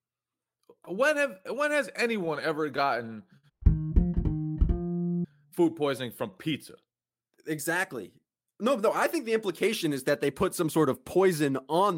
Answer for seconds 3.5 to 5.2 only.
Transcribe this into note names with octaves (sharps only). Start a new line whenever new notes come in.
D#3
F3
F3
D#3
D#3
F3